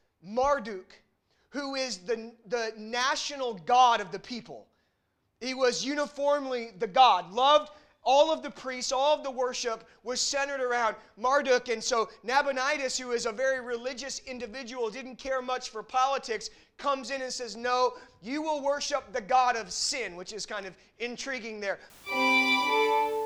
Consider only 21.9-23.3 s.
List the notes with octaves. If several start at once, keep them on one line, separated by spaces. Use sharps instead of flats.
C4 G4 B5 D6
D4 A4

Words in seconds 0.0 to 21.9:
Marduk, who is the, the national god of the people. He was uniformly the god, loved all of the priests, all of the worship was centered around Marduk. And so Nabonidus, who is a very religious individual, didn't care much for politics, comes in and says, No, you will worship the God of sin, which is kind of intriguing there.